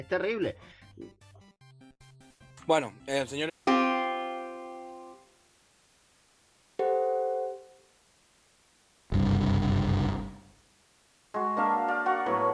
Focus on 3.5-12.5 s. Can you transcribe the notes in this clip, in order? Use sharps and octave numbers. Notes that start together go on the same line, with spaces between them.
C4 F4 G4
G4 A4 C5 F#5
F#1 C2 G2
G#3 F#4
A#3 D4 E5 F5
D5 F5
F#4 A#4 F#5 C#6
A2 F#3 B3 B5